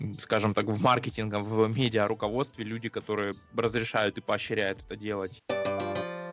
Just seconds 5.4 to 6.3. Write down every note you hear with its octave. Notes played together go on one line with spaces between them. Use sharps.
G2 D5
G2
F3
F3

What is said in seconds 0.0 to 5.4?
скажем так, в маркетинге, в медиа руководстве люди, которые разрешают и поощряют это делать.